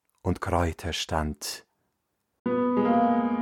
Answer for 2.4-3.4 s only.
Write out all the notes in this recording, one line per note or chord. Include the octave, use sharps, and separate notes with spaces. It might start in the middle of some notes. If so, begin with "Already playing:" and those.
B3
G#3
A#3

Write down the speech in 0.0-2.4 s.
und Kräuter stand.